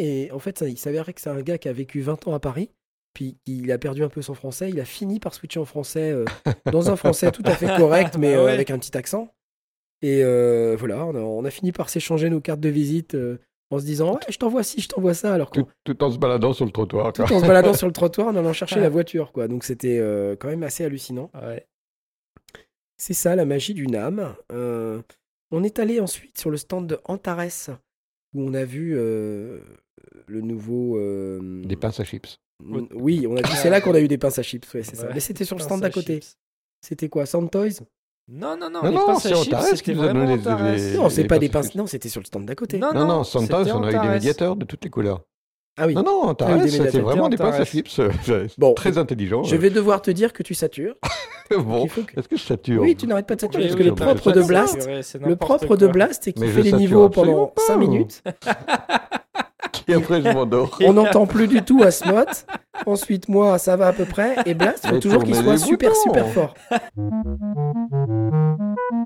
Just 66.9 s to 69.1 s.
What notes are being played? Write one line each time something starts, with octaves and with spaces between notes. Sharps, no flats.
G#2
A3
C#2
G#3
D3
A#3
C#3
A2
D#3
G#3
B4
A#3